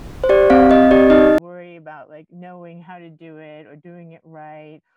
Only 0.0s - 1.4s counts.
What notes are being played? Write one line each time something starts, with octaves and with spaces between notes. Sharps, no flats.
C5
G4 D5
C4 F5
C4 D#5
G4 D5
D#4 D#5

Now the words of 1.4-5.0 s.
worry about like knowing how to do it or doing it right